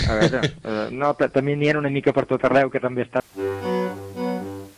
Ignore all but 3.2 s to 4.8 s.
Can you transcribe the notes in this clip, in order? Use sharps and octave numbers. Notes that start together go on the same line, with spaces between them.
G2
F#3 B3
G2
F#3 B3
G2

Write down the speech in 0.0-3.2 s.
A veure, uh, no, també n'hi ha una mica per tot arreu, que també està